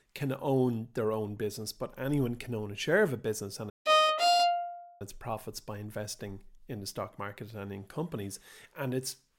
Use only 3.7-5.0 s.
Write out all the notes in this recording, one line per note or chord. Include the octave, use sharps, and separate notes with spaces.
D#5
F5